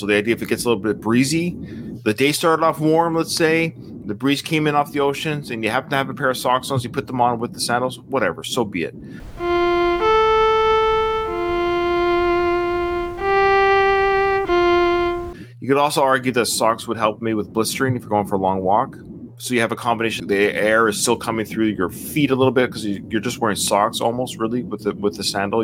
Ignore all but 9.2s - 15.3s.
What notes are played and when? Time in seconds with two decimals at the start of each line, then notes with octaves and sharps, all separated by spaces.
9.40 F4
10.03 A4
11.31 F4
13.22 G4
14.48 F4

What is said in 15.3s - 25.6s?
You could also argue that socks would help me with blistering if you're going for a long walk. So you have a combination. The air is still coming through your feet a little bit because you're just wearing socks almost really with the with the sandal.